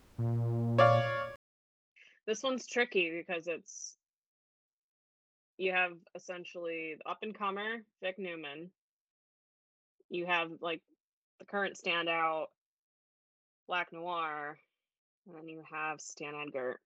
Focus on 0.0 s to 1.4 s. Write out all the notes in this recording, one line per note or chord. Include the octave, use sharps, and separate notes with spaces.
A#2
C#5 D5 F5